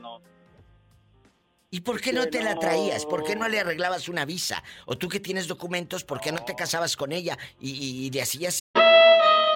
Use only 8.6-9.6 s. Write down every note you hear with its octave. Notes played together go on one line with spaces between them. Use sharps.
E5
D#5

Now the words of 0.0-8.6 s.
no. ¿Y por qué no te la traías? ¿Por qué no le arreglabas una visa? O tú que tienes documentos, ¿por qué no te casabas con ella y, y- y le hacías